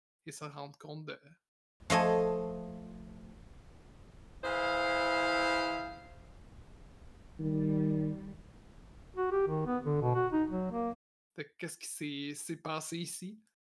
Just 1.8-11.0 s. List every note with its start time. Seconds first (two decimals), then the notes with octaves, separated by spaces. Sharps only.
1.90 F3 A3 D#5 G#5
4.44 E3 E4 G#4 C5 F5
7.40 D#3 G3
9.17 F#4
9.32 G4
9.48 D#3
9.66 B3
9.84 D3
10.01 B2
10.15 F#4
10.33 D#4
10.50 F#3
10.71 A#3